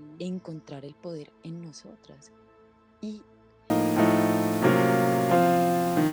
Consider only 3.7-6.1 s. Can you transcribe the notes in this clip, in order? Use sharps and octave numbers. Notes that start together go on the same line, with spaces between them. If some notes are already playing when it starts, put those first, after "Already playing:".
Already playing: A2 F3 A#3 D#4
A2 F3 A3 D#4
C3 F#3 A#3 C#4 F4
F3 C4 F4
D#3